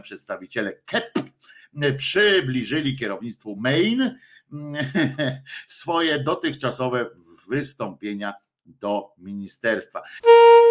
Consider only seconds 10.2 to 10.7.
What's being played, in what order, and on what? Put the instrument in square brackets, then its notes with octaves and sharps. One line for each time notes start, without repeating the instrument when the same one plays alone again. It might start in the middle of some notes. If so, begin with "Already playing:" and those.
[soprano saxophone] A#4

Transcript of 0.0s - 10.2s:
Przedstawiciele KEP przybliżyli kierownictwu Maine swoje dotychczasowe wystąpienia do ministerstwa.